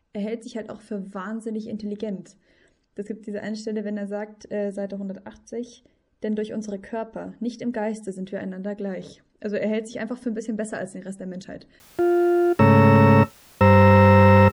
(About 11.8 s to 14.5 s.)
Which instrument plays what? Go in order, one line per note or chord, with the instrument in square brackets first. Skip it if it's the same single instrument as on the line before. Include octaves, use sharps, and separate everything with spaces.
[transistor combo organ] F4
G#2 C#3 A3 C#5 A#5 E6
G2 C5 A#5 E6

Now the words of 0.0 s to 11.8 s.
er hält sich halt auch für wahnsinnig intelligent. Das gibt diese eine Stelle, wenn er sagt, äh, Seite 180, denn durch unsere Körper, nicht im Geiste, sind wir einander gleich. Also er hält sich einfach für ein bisschen besser als den Rest der Menschheit.